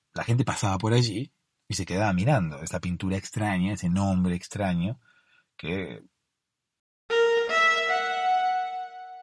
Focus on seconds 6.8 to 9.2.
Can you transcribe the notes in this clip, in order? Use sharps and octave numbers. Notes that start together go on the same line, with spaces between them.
A#4
E5
F#5